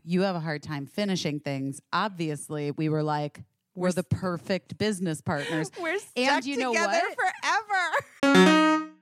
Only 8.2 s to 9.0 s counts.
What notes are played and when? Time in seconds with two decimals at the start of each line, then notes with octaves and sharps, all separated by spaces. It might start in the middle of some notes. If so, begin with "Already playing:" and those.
8.23 C#4
8.35 F#3
8.46 D#4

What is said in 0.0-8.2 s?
You have a hard time finishing things. Obviously, we were like, we're the perfect business partners. We're stuck and you know together what? forever.